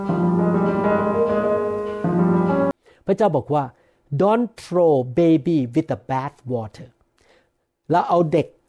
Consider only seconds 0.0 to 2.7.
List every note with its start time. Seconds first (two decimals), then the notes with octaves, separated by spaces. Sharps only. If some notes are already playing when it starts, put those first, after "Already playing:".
Already playing: G3
0.09 F3
0.24 G3
0.39 G#3
0.54 G3
0.69 G3
0.84 G#3
0.99 G#3
1.14 A#3
1.29 G#3
1.43 G#3
2.04 F3
2.18 G3
2.34 G3
2.49 C#4